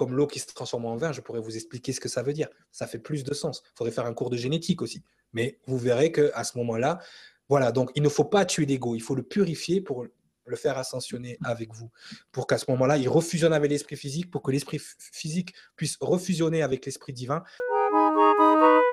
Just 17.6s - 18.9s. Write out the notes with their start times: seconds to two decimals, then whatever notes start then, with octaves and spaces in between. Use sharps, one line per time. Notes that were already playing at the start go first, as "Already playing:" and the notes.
Already playing: B4
17.69 G#4 G5 A#5
17.92 D#4 G#5 B5
18.15 G#4 A#5 C#6
18.37 D#4 B5 D#6
18.60 B4 A#5 C#6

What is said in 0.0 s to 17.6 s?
Comme l'eau qui se transforme en vin, je pourrais vous expliquer ce que ça veut dire. Ça fait plus de sens. Il faudrait faire un cours de génétique aussi. Mais vous verrez qu'à ce moment-là, voilà, donc il ne faut pas tuer l'ego, il faut le purifier pour le faire ascensionner avec vous, pour qu'à ce moment-là, il refusionne avec l'esprit physique, pour que l'esprit physique puisse refusionner avec l'esprit divin